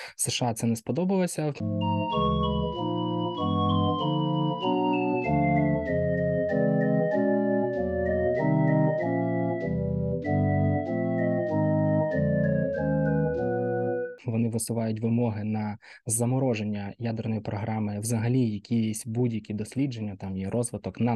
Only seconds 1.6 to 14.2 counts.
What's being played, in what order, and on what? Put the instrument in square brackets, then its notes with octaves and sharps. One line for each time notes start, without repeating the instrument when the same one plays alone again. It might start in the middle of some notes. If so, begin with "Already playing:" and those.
Already playing: [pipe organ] G#2 F3 A3
A#5
D2 C#3 E3 G#3 C#6
B5
A#2 F3 A#3 D#4
G2 E3 G#3 B3 C#6
C6
D3 F3 A#3 D#4 B5
B2 F#3 B3 D4 A#5
A5
D#2 D3 F3 A3 D4 F5
E5
F2 C#3 F3 D#5
D#5
C#3 E3 G#3 C4 D5
D#5
B2 G#3 C#4 D5
E2 B2 F#3 A#3
D#5
C3 D#3 G3 C4 D#4 E5
D#5
A#2 F3 A#3 C#4 E5
E2 C3 E3 G3
G2 D3 G3 B3 E5
A#2 F3 A3 C4
D#5
G#2 D#3 G#3 C4 D#4
F2 D3 F3 G#3 D5
C#5
D#2 D#3 G#3 C#4 C5
B4
A#2 F#3 B3